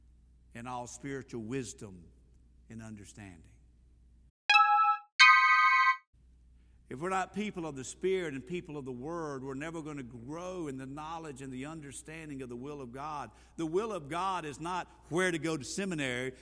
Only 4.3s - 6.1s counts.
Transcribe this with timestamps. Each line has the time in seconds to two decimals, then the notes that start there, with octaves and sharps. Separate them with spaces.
4.50 G#5 E6
5.20 C6 D#6 G6 B6 C#7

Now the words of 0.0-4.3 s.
and all spiritual wisdom and understanding.